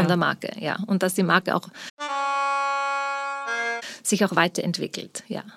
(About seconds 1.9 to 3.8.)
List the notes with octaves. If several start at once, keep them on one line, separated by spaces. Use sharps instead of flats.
D4
C#4
A#3